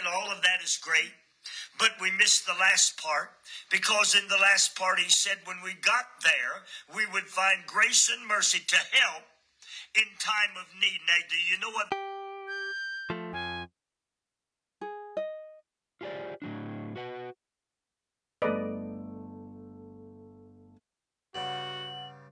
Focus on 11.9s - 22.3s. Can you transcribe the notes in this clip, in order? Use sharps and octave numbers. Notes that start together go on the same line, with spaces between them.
G4
G6
F3 A3
F2 F3 G#5
G#4
D#5
F4 G4 G#4 C5 D5
A2 F#3 D4
F#4 B4 F#5
G1 A3 B4 D5 D#5 D7
G2 C#3 G3 F#4 F#5 F#7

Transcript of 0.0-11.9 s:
and all of that is great. But we missed the last part because in the last part, he said when we got there, we would find grace and mercy to help in time of need. Now, do you know what